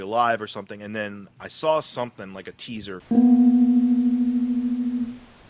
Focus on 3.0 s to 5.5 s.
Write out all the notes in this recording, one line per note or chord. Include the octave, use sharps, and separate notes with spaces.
A#3 B3